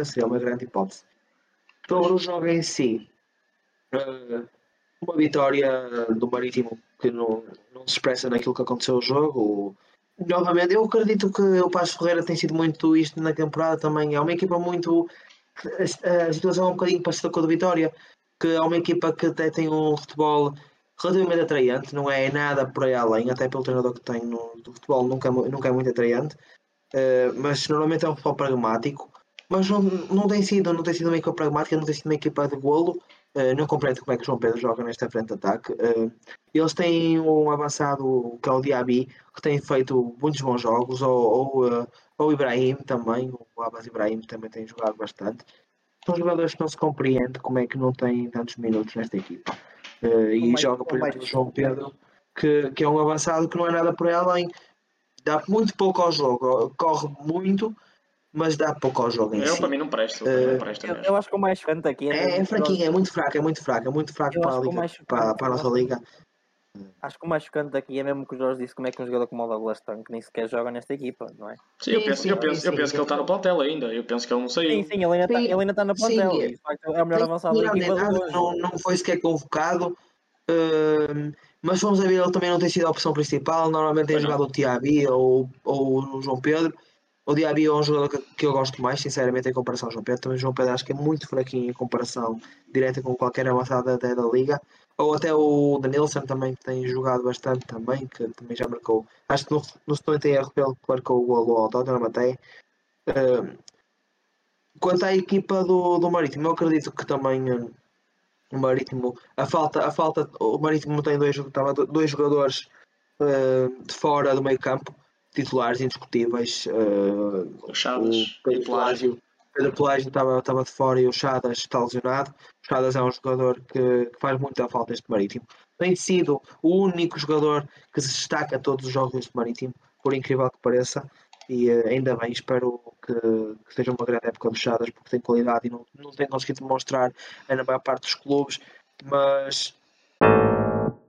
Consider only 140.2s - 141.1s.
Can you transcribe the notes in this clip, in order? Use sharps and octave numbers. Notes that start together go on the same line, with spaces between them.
A1 G#2 A3 A#3 D#5 A5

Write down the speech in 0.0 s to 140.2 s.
seria uma grande hipótese. Sobre o jogo em si, uh, uma vitória do Marítimo que não, não se expressa naquilo que aconteceu no jogo. Novamente, eu acredito que o Passo Ferreira tem sido muito isto na temporada também. É uma equipa muito. A situação é um bocadinho parecida com a do Vitória, que é uma equipa que até tem um futebol relativamente atraente, não é nada por aí além, até pelo treinador que tem no do futebol, nunca, nunca é muito atraente, uh, mas normalmente é um futebol pragmático. Mas não, não tem sido, não tem sido uma equipa pragmática, não tem sido uma equipa de golo, Uh, não compreendo como é que o João Pedro joga nesta frente de ataque. Uh, eles têm um avançado que é o Diaby, que tem feito muitos bons jogos, ou, ou, uh, ou o Ibrahim também, o Abbas Ibrahim também tem jogado bastante. São jogadores que não se compreende como é que não têm tantos minutos nesta equipa. e mais, joga, por exemplo, o João Pedro, que, que é um avançado que não é nada por além. Dá muito pouco ao jogo, corre muito, mas dá pouco ao jogo em eu, si. para mim não presta, uh, não presta eu, eu, acho que o mais fraco aqui é, é, é fraquinho, é muito fraco, é muito fraco, é muito fraco para a, liga, mais... para, para a nossa liga. Acho que o mais chocante aqui é mesmo que o Jorge disse como é que um jogador como o Douglas Tank nem sequer joga nesta equipa, não é? Sim, eu penso, sim, eu penso, eu sim, penso sim. que ele está no plantel ainda. Eu penso que ele não saiu. Sim, sim, ele ainda está ele ainda tá na plantel. sim. é o melhor avançado da equipa nada, hoje. não, não foi sequer convocado. hum, mas vamos a ver, ele também não tem sido a opção principal. Normalmente tem jogado o Tiabi ou, ou o João Pedro. O Diaby é um jogador que, eu gosto mais, sinceramente, em comparação ao João Pedro. O João Pedro acho que é muito fraquinho em comparação direta com qualquer avançada até da Liga. Ou até o Danilson também, que tem jogado bastante também, que também já marcou. Acho que no, no estou em erro, ele que marcou o gol ao Tottenham até. Hum, quanto à equipa do, do Marítimo, eu acredito que também hum, o Marítimo, a falta, a falta, o Marítimo tem dois, dois jogadores hum, de fora do meio campo, titulares indiscutíveis. hum, O Chaves o Pedro Pelágio. Pedro Pelágio estava, estava de fora e o Chadas está lesionado. O Chadas é um jogador que, que faz muita falta este Marítimo. Tem sido o único jogador que se destaca a todos os jogos deste Marítimo, por incrível que pareça. E eh, ainda bem, espero que, que seja uma grande época do Chadas, porque tem qualidade e não, não tem conseguido demonstrar eh, na maior parte dos clubes. Mas,